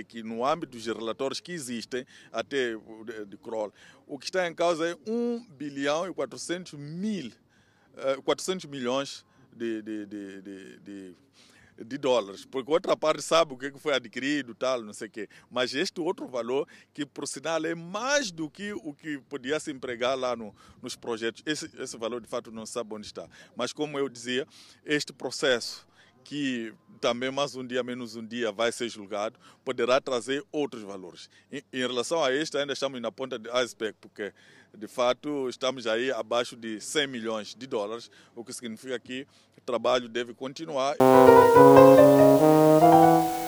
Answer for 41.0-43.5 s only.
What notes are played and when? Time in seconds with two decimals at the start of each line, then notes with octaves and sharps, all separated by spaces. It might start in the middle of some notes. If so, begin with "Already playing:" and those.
Already playing: C3
41.13 B4
41.27 A#4
41.36 B4
41.41 A#4
41.55 C#3 B4
41.76 C5
41.97 C#3 D5
42.19 D#5
42.39 D#3
42.81 E3 F5
42.92 G5
43.02 F#5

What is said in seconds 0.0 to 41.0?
que, no âmbito dos relatórios que existem, até de Kroll, o que está em causa é 1 bilhão e 400 mil, 400 eh, milhões de, de, de, de de dólares, porque outra parte sabe o que foi adquirido, tal, não sei o quê. Mas este outro valor, que por sinal é mais do que o que podia se empregar lá no, nos projetos, esse, esse valor de fato não sabe onde está. Mas como eu dizia, este processo que também mais um dia, menos um dia, vai ser julgado, poderá trazer outros valores. Em, em relação a este, ainda estamos na ponta de iceberg, porque de fato estamos aí abaixo de 100 milhões de dólares, o que significa que o trabalho deve continuar